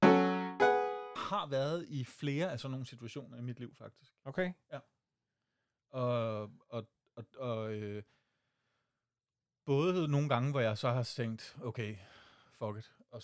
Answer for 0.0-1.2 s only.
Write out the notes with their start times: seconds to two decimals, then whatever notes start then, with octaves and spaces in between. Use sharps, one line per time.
0.02 F#3 C#4 F#4 A4
0.60 G#4 B4 F#5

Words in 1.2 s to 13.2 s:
har været i flere af sådan nogle situationer i mit liv, faktisk. Okay. Og, og, og, og øh, både nogle gange, hvor jeg så har tænkt, okay, fuck it. Og